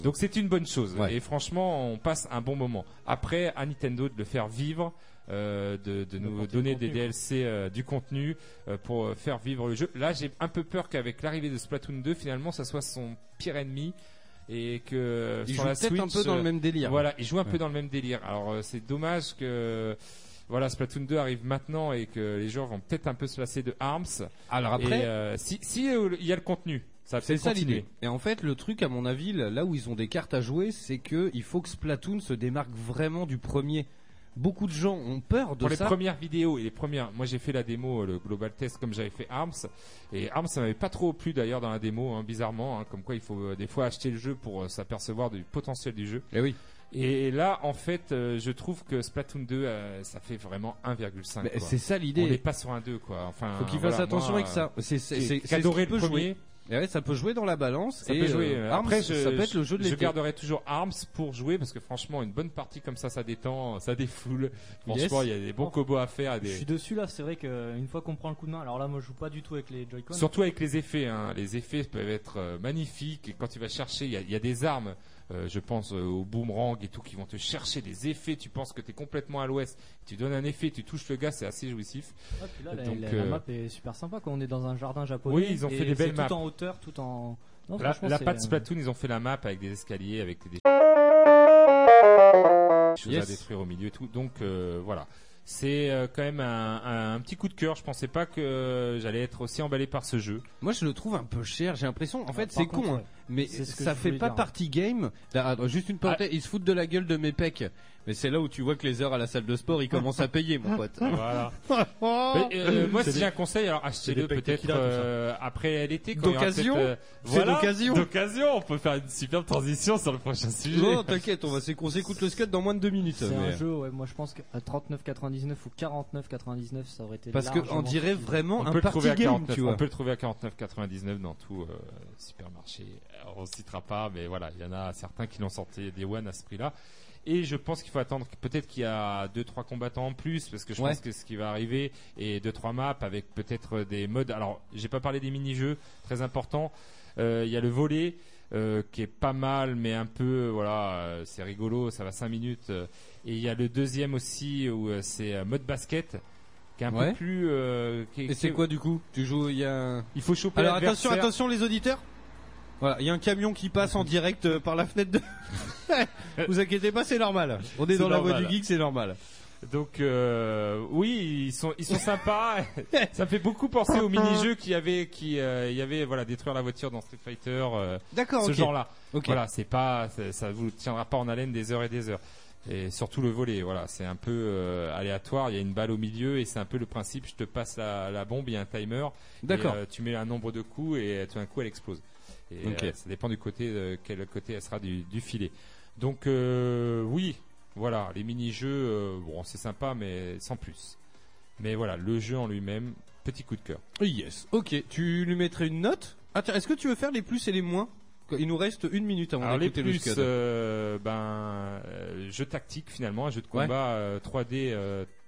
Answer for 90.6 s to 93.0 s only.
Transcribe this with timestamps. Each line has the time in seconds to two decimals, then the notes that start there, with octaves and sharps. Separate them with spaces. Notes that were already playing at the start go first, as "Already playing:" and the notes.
90.65 C#4
90.80 D#4
90.96 D4
91.10 D#4
91.26 D4
91.47 D#4
91.67 C#4
91.87 A#3
92.03 G#3
92.18 G3
92.33 F#3
92.44 E3
92.49 F3
92.70 E3